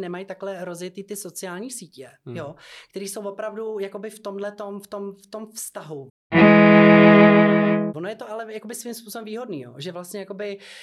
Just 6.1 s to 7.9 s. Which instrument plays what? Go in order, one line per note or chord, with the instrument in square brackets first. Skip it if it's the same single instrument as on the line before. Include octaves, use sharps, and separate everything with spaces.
[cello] E3 G#3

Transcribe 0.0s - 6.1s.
nemají takhle rozjetý ty sociální sítě, Hmm. jo, který jsou opravdu jakoby v tomhle tom, v tom, v tom vztahu.